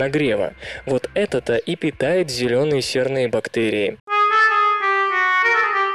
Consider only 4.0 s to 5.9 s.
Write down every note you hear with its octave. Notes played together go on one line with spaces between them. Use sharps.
G#4
A4
G#4
G4
F#4
A#4
A4
G#4
G4